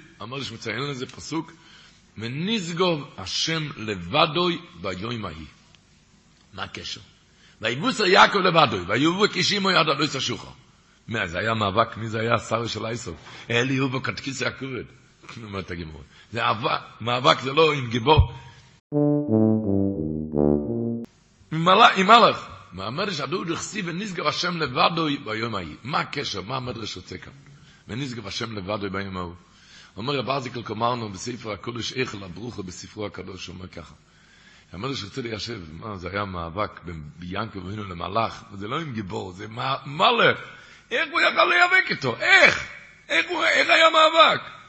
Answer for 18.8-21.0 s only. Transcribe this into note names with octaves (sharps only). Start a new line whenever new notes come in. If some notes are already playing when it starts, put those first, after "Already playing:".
D3
A2
G2
D#2
D2
A#2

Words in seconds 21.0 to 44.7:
עם מלאך. מהמדרש הדוד הכסיב ונשגב השם לבדו ביום ההיא. מה הקשר? מה המדרש רוצה כאן? ונשגב השם לבדו ביום ההוא. אומר רב ארזיקל קומרנו בספר הקודש איך לברוכו בספרו הקדוש, אומר ככה. המדרש רוצה ליישב, מה זה היה מאבק בין ביאנקו ובינו למלאך, וזה לא עם גיבור, זה מלאך. איך הוא יכל להיאבק איתו? איך? איך, הוא, איך היה מאבק?